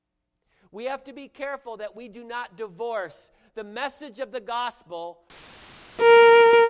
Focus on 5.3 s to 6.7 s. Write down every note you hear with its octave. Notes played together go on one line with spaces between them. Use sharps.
A#4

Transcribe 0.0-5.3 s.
We have to be careful that we do not divorce the message of the gospel